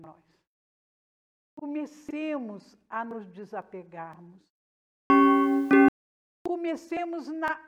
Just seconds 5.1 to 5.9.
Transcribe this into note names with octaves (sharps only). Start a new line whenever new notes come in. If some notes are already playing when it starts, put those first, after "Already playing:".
Already playing: C#4 G4 C#6
C#4 G4